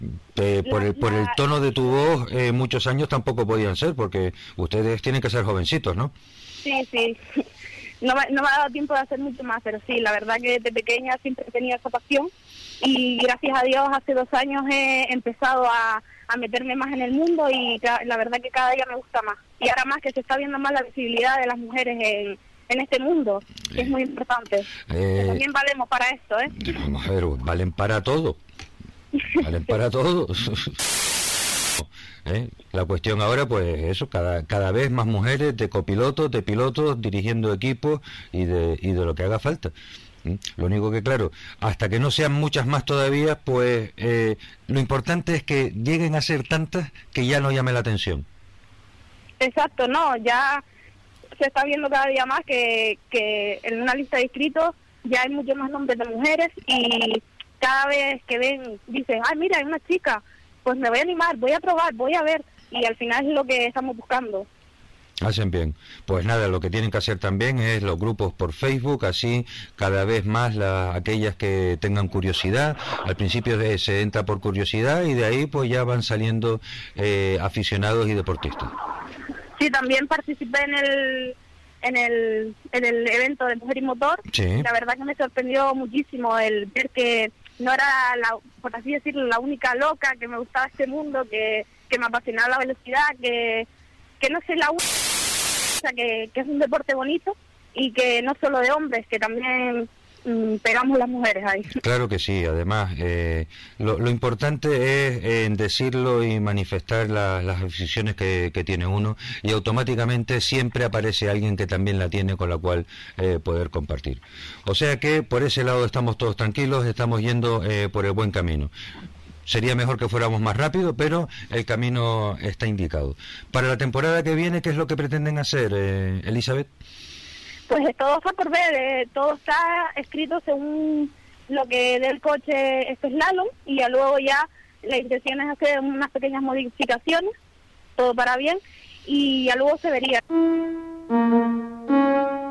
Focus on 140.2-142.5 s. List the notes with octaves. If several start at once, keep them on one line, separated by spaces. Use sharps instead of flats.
E4
A#3
C#4